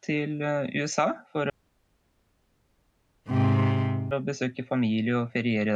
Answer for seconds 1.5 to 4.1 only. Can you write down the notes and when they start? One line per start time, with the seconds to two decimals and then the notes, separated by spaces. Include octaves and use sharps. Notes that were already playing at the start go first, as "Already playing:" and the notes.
3.29 G#2 C3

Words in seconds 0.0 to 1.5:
til eh, USA for